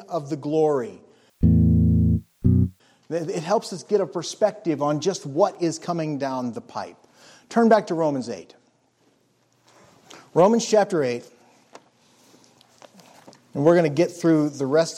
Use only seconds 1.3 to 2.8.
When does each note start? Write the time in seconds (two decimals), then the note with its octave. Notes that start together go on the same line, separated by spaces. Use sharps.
1.43 E2 A2
2.44 F#2 B2